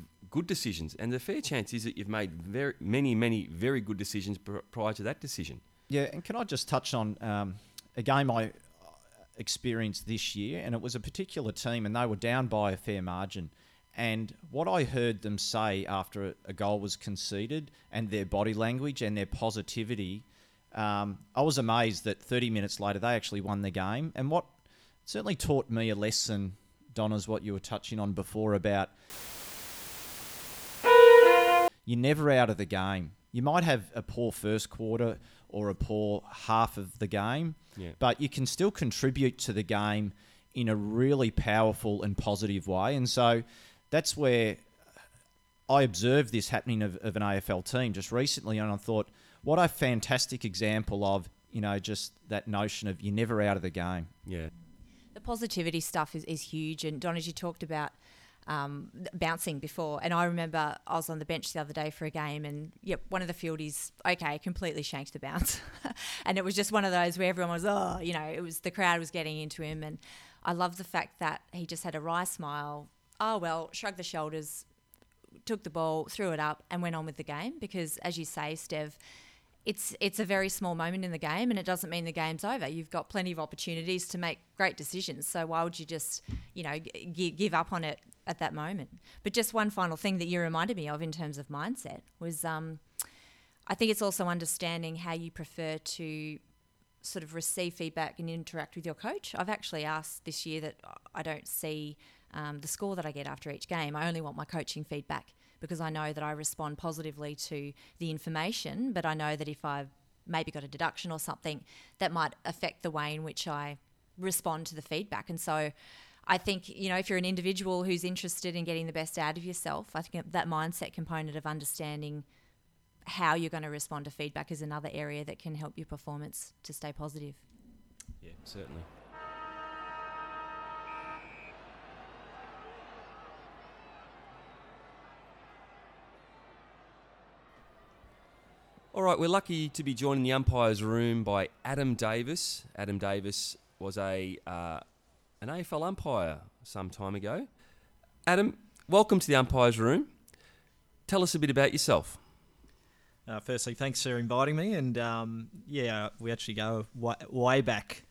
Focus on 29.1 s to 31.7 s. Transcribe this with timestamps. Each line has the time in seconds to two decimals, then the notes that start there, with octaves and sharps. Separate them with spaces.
30.84 A#4 B4
31.25 F4